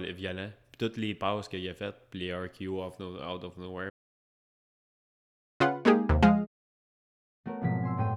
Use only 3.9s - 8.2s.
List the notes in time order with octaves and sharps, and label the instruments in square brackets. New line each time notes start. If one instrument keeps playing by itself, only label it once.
[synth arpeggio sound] C#3 F4 B4 F#5
G#3 A#3 D#4 G4 G#4
D#2 C3
F3 G#3 D#5 F5
[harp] A3 B3 F#4 A#4 C#5
G#1 B2 F3 F#3 G#3 B6
G#5 C6 E6
G1 A2 G5 D#7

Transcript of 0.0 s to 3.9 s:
violents. Puis toutes les passes qu'il a faites, puis les RKO off no- out of nowhere